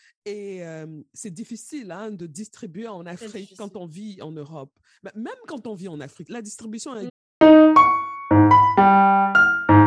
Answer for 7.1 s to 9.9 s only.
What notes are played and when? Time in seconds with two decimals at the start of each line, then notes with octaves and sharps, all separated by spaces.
7.41 D#4
7.76 C#6
8.31 G#2
8.51 B5
8.77 G3
9.35 F6
9.69 G#2